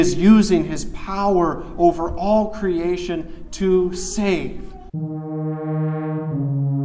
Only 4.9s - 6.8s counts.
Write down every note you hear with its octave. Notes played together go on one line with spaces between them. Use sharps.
D#3
C#3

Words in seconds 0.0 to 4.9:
is using his power over all creation to save